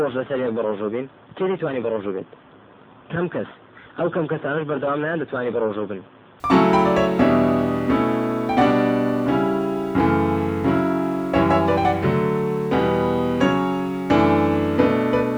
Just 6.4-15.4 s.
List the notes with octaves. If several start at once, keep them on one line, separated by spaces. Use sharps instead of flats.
D6
C#3 F#3 A3 C#4 E4 A5 C#6
G5 B5
D5
C#5 E5
E2 B2 G3 D4 C#5 E5
B2 A3 C#4 E4
G5
B2 G3 D4 D5 F#5
C#3 G3 C#4 E4
F#2 C#3 E3 A3
C#3 F#3 C#4 E4
F#2 E3 G3 C#4 C#5 E5
C#5 E5
B4 D5
G5
D5 F#5
D3 F#3 A3
E2 B2 G3 B3
C#3 F#3 C#4 C#5
F#2 E3 A3 D4
B2 A3 D4 B4
B4 D5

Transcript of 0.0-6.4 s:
ڕۆژ لەسەر بە ڕۆژۆ بین تێری توانی بە ڕۆژۆ بێت کەم کەس ئەو کەم کەسانش بەردەوام نیان دەتوانانی بە ڕۆژۆ بن